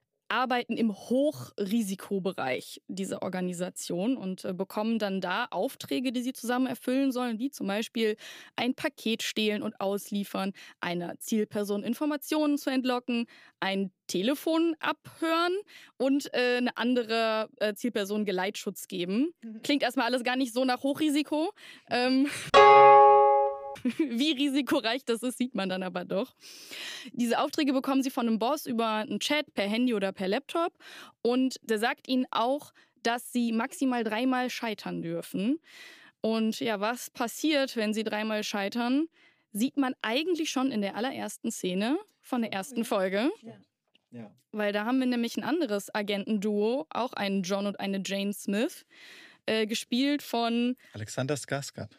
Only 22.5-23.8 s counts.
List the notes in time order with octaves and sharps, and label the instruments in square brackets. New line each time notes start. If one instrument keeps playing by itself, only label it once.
[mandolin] G#4 C#5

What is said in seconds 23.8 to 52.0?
wie risikoreich das ist, sieht man dann aber doch. Diese Aufträge bekommen sie von einem Boss über einen Chat, per Handy oder per Laptop. Und der sagt ihnen auch, dass sie maximal dreimal scheitern dürfen. Und ja, was passiert, wenn sie dreimal scheitern, sieht man eigentlich schon in der allerersten Szene von der ersten Folge. Ja. Weil da haben wir nämlich ein anderes Agentenduo, auch einen John und eine Jane Smith, äh, gespielt von, Alexander Skarsgård.